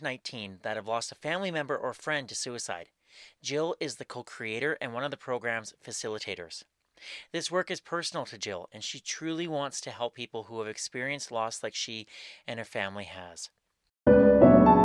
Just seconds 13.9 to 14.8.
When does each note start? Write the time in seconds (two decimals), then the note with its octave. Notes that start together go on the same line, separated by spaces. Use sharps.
14.07 C#2 B4 D5
14.41 C#3 F#3 B3 D4 C#5 E5
14.66 A5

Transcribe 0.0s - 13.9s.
19 that have lost a family member or friend to suicide. Jill is the co creator and one of the program's facilitators. This work is personal to Jill, and she truly wants to help people who have experienced loss like she and her family has.